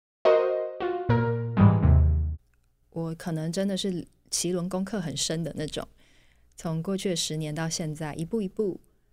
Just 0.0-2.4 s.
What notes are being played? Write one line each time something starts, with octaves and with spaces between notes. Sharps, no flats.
F#4 A#4 C5 D#5
F4 F#4
A#2 A#4
G#2 E3 G3 G#3
D#2 C3